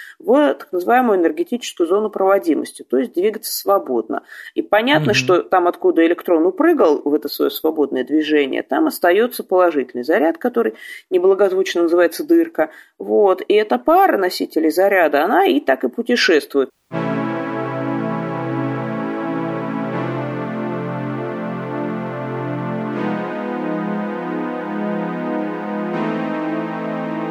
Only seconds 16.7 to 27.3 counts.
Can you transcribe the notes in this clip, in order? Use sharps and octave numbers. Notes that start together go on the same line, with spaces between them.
C3 E3 A3 C#4 E4
C3 F3 A3 D4
F3 G#3 B3 D#4
E3 A3 C4 D#4